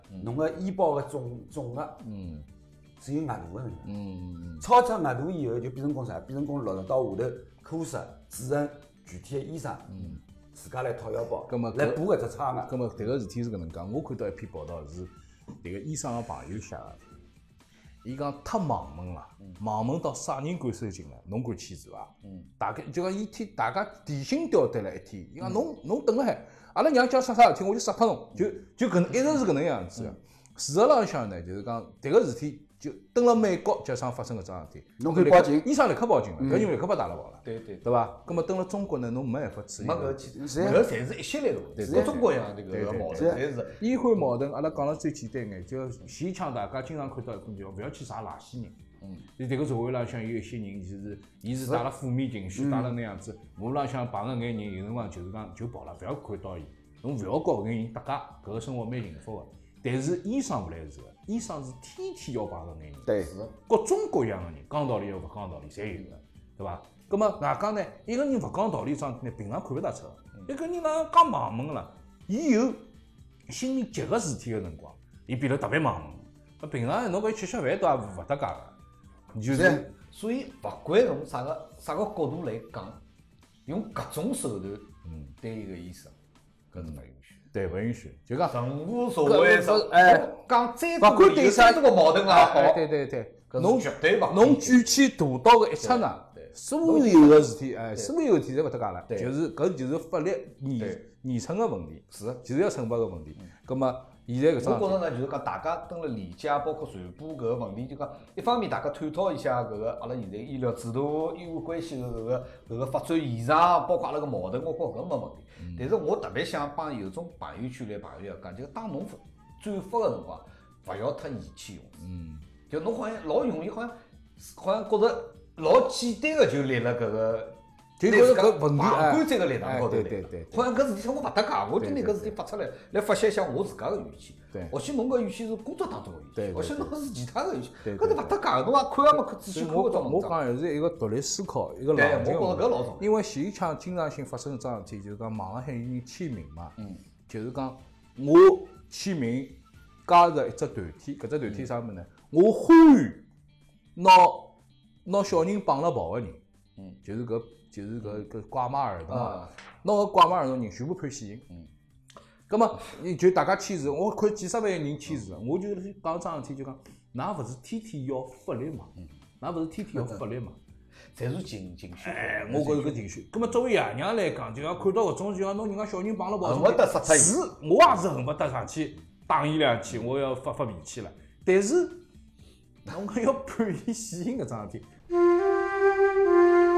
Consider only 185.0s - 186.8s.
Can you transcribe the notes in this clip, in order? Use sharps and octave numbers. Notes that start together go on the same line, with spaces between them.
F4
G4
F4